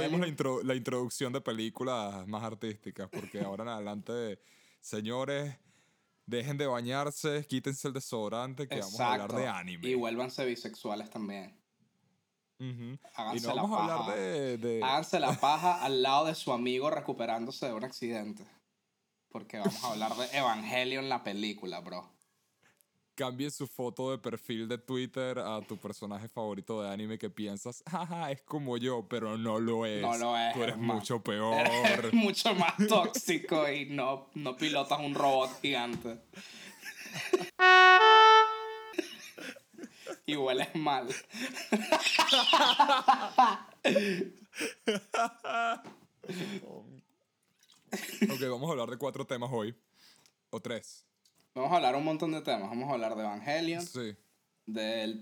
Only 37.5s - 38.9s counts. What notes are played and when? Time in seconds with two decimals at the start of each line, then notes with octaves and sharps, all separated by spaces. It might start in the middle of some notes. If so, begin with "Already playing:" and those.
37.60 F#4
37.99 A4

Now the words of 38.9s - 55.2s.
y hueles mal. ok, vamos a hablar de cuatro temas hoy. O tres. Vamos a hablar un montón de temas. Vamos a hablar de Evangelion, Sí. Del